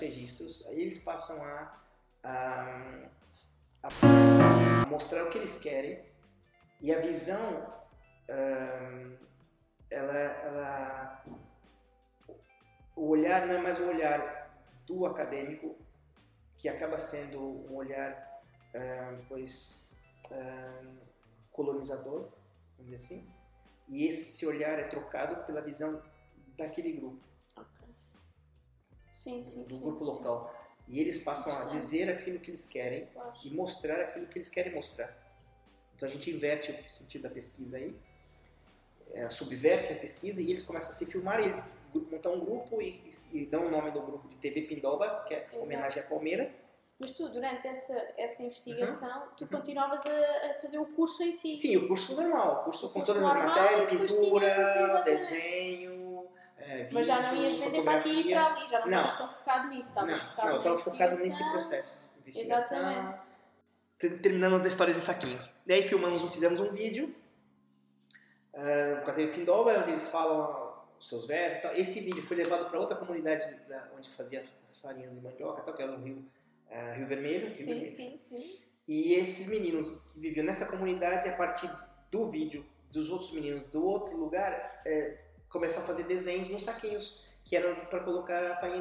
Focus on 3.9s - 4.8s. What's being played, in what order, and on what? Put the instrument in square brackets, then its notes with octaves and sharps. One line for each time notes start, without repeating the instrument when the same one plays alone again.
[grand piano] A#2 [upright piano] C#4
[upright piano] A1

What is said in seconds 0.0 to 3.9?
registros, eles passam a, a, a